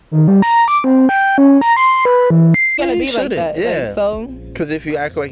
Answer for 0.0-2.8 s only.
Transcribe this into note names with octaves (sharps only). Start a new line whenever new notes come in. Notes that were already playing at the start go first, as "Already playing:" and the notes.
D#3
G3
A#5
D6
C4
G5
C#4
A#5
C6
B4
E3
C7